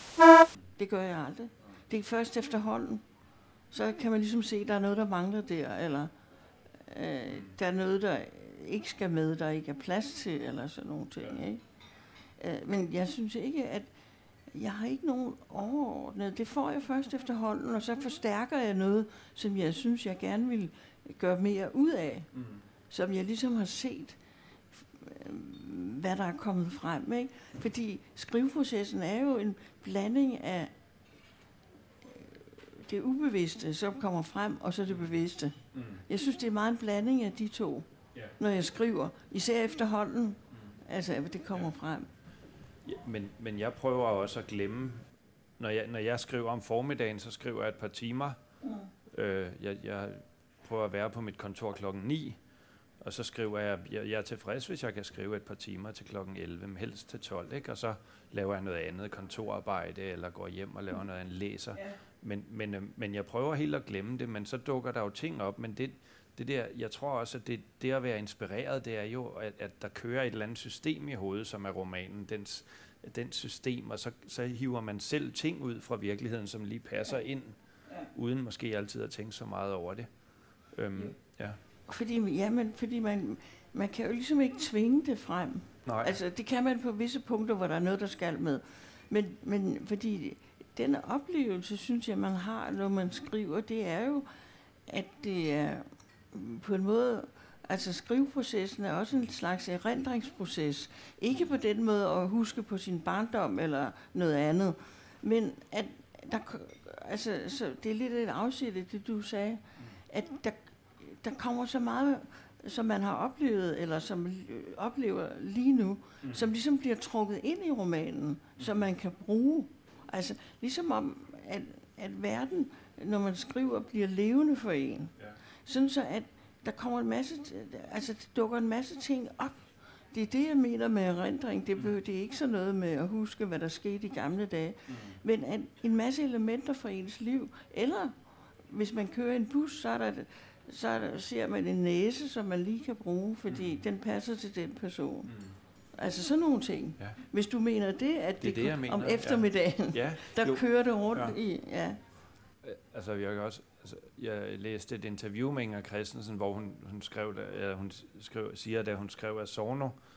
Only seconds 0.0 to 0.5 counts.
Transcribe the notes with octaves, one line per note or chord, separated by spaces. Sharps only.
E4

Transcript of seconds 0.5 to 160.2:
Det gør jeg aldrig. Det er først efterhånden. Så kan man ligesom se, at der er noget, der mangler der, eller øh, der er noget, der ikke skal med, der ikke er plads til, eller sådan nogle ting. Ikke? Øh, men jeg synes ikke, at jeg har ikke nogen overordnet. Det får jeg først efterhånden, og så forstærker jeg noget, som jeg synes, jeg gerne vil gøre mere ud af. Mm. Som jeg ligesom har set, hvad der er kommet frem. Ikke? Fordi skriveprocessen er jo en blanding af øh, det ubevidste, som kommer frem, og så det bevidste. Mm. Jeg synes, det er meget en blanding af de to, når jeg skriver. Især efterhånden, altså at det kommer frem. Ja, men, men jeg prøver også at glemme, når jeg, når jeg skriver om formiddagen, så skriver jeg et par timer. Mm. Øh, jeg, jeg prøver at være på mit kontor klokken 9, og så skriver jeg, jeg, jeg er tilfreds, hvis jeg kan skrive et par timer til klokken 11, men helst til 12, ikke? og så laver jeg noget andet kontorarbejde, eller går hjem og laver noget andet, læser. Ja. Men, men, øh, men jeg prøver helt at glemme det, men så dukker der jo ting op, men det, det der, jeg tror også, at det, det at være inspireret, det er jo, at, at der kører et eller andet system i hovedet, som er romanen, dens, dens system, og så, så hiver man selv ting ud fra virkeligheden, som lige passer ind, uden måske altid at tænke så meget over det. Øhm, ja. Fordi, ja, men, fordi man, man kan jo ligesom ikke tvinge det frem. Nej. Altså, det kan man på visse punkter, hvor der er noget, der skal med. Men, men fordi den oplevelse, synes jeg, man har, når man skriver, det er jo, at det er på en måde... Altså skriveprocessen er også en slags erindringsproces. Ikke på den måde at huske på sin barndom eller noget andet, men at der, altså, så det er lidt et afsæt af det, du sagde, at der, der kommer så meget, som man har oplevet, eller som øh, oplever lige nu, mm. som ligesom bliver trukket ind i romanen, mm. som man kan bruge. Altså ligesom om, at, at verden, når man skriver, bliver levende for en. Ja. Sådan så, at der kommer en masse, altså der dukker en masse ting op. Det er det, jeg mener med erindring. Det, behøver, det er ikke sådan noget med at huske, hvad der skete i gamle dage. Mm. Men at en masse elementer fra ens liv. Eller hvis man kører en bus, så, er der, så er ser man en næse, som man lige kan bruge, fordi mm. den passer til den person. Altså sådan nogle ting. Ja. Hvis du mener det, at Det er det, jeg mener, om ja. eftermiddagen, Ja, der jo. kører det rundt Ja. i... Ja. Øh, Altså, jeg, kan også, altså, jeg læste et interview med Inger Christensen, hvor hun, hun, skrev, ja, hun skrev, siger, da hun skrev af Sorno,